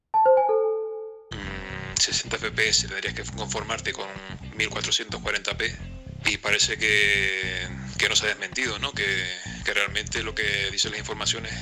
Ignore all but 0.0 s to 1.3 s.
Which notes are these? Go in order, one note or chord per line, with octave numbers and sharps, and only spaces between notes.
A5
C5
G#5
A4